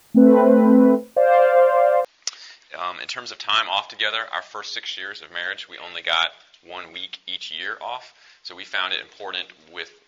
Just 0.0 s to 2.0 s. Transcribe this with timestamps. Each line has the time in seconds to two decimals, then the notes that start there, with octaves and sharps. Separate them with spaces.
0.14 A3 C4 B4
1.16 C5 D5 F5